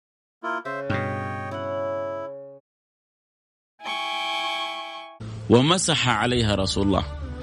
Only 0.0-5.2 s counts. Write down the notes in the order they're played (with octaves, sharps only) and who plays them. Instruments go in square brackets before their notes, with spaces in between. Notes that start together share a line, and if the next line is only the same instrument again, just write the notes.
[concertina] A#3 E4 F4
[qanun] C#3 [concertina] C5 E5
[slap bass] G2 B2 [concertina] C#5 D#5 G5
[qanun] C#4 C#5 F#5 [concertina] E4
[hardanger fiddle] E4 G5 [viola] G#5 C#6